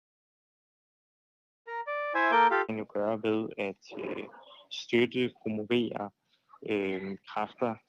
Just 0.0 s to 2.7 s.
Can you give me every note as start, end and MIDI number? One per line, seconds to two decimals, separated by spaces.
1.67 1.81 70
1.67 1.81 82
1.87 2.13 74
2.14 2.31 64
2.14 2.31 72
2.14 2.31 76
2.14 2.31 80
2.32 2.47 58
2.32 2.47 69
2.32 2.47 70
2.32 2.47 86
2.32 2.47 91
2.51 2.62 65
2.51 2.62 67
2.51 2.62 69
2.51 2.62 77